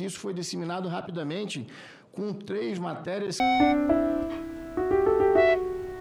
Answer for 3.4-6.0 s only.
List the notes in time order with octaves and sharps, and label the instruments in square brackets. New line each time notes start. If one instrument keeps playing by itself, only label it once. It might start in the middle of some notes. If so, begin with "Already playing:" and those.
Already playing: [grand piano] C4 [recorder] F#5
[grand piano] D4
E4
F#4
G4
A4
G4
[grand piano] F#4 [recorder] E5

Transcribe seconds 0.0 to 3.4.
e isso foi disseminado rapidamente com três matérias